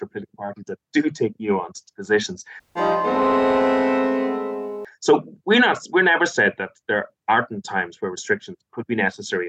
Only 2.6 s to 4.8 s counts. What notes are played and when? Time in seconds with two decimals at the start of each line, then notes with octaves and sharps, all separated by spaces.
2.77 F3 G3 D#4 C5
3.04 G#3 A3 B3 C4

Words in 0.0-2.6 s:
for political parties that do take nuanced positions.